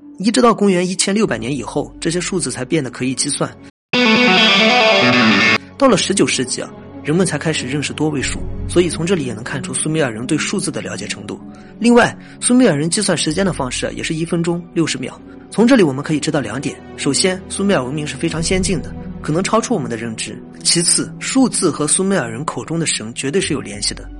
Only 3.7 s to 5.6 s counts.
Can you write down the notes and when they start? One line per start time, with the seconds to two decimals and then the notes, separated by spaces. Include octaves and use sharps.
3.94 B3
4.05 A3
4.16 B3
4.27 F#3
4.37 A3
4.48 G3
4.59 A3
4.69 B3
4.80 A3
4.92 G3
5.01 B2
5.13 B2
5.21 A2
5.31 G2
5.40 A2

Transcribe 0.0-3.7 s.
一直到公元一千六百年以后，这些数字才变得可以计算。